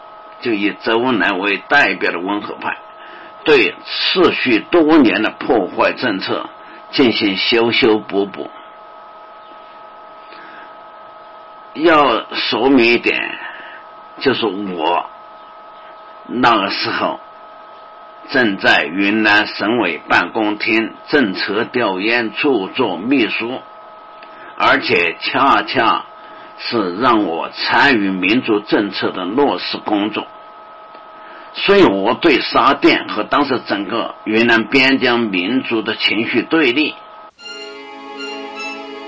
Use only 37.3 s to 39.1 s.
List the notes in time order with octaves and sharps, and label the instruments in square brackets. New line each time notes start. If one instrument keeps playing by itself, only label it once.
[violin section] A3 C#4 E4 G#4 F6
F6
E6